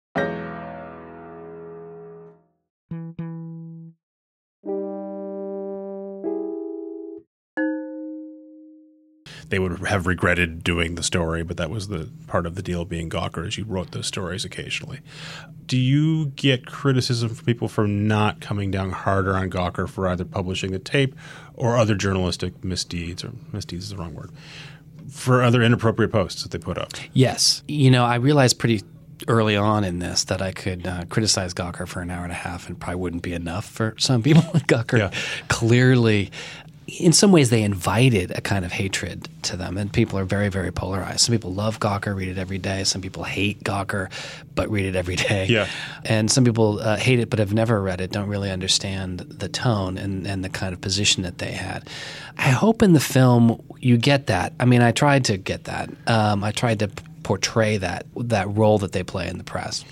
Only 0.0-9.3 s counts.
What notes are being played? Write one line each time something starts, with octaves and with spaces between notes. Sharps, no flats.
B1 E2 G#3 C#5 G6 A#6
E3
E3
G3 D#4 G4
E4 G4 G#4
D#4 C5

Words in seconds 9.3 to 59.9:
they would have regretted doing the story. But that was the part of the deal being Gawker, is you wrote those stories occasionally. Do you get criticism from people for not coming down harder on Gawker for either publishing the tape or other journalistic misdeeds, or misdeeds is the wrong word, for other inappropriate posts that they put up? Yes, you know, I realized pretty early on in this that I could uh, criticize Gawker for an hour and a half and probably wouldn't be enough for some people. Gawker Yeah. clearly, in some ways, they invited a kind of hatred to them, and people are very, very polarized. Some people love Gawker, read it every day. Some people hate Gawker, but read it every day. Yeah. And some people uh, hate it but have never read it, don't really understand the tone and, and the kind of position that they had. I hope in the film you get that. I mean, I tried to get that. Um, I tried to portray that that role that they play in the press.